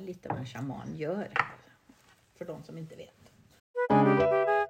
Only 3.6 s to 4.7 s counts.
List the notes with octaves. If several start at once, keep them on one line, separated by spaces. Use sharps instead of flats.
B4
C#3 G#3 D4 G#5
G4
B4 E5
G4
G#4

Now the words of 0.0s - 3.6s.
lite vad en shaman gör? För de som inte vet.